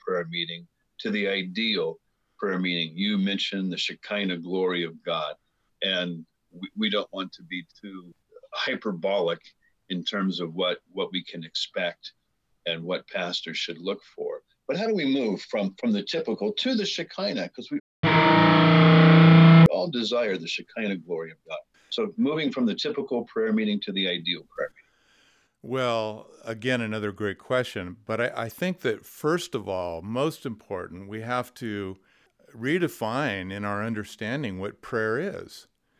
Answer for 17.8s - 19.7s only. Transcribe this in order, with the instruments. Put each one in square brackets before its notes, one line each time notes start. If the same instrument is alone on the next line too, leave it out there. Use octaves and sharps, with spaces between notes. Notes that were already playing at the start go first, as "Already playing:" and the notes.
[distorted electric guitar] E3 A#4